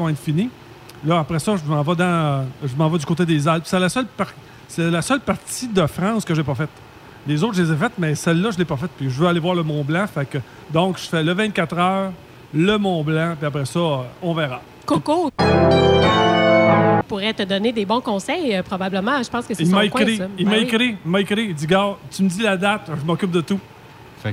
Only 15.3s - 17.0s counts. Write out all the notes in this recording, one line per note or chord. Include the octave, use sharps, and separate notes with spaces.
F2 C3 E3 G3 G#5
G5
A2 F3 A3 F#5
A2 E3 G#3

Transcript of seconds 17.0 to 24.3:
pourrait te donner des bons conseils, euh, probablement. Je pense que c'est Il son m'a coin, écrit, ça. il Ben m'a oui. écrit, il m'a écrit. Il dit, gars, tu me dis la date, je m'occupe de tout. Fait